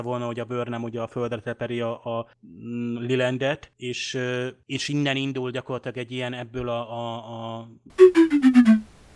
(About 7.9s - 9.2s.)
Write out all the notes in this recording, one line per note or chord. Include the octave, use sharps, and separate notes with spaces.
F#4
E4
D4
C4
B3
A3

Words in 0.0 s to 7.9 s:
volna, hogy a bőr nem ugye a földre teperi a, a mm, Lilandet, és, és innen indul gyakorlatilag egy ilyen ebből a, a, a